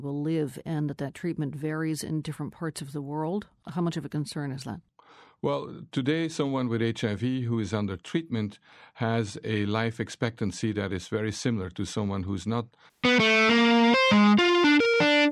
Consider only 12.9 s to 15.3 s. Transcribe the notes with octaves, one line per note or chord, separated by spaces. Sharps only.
B3
A3
A#3
C5
G#3
F4
D4
A#4
D4